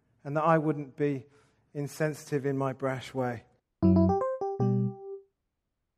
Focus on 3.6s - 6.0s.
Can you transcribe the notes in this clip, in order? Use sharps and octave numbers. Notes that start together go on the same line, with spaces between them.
F#2 F#3 E4
E4
G4
C5
G4
B2 G3 G4